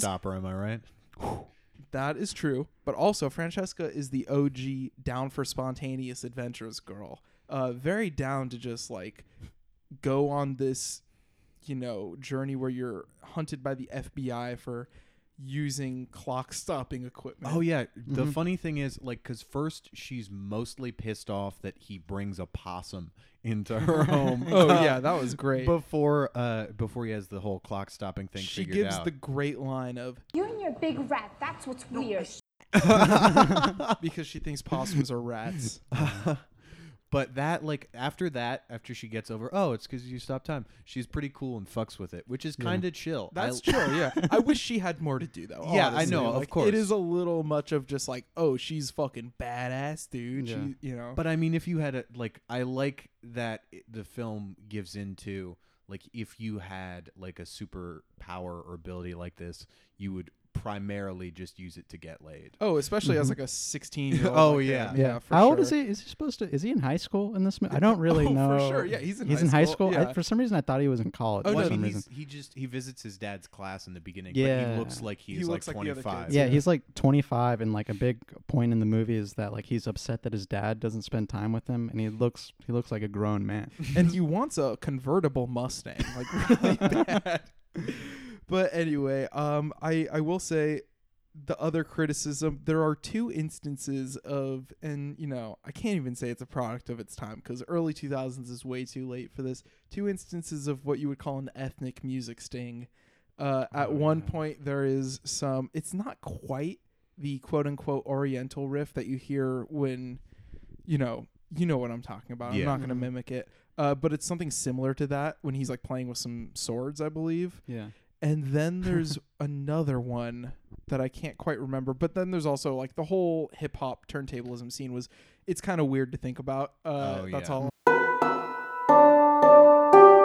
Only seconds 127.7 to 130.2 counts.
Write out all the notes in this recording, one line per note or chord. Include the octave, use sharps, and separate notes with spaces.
B4
E6
D4
D4
G4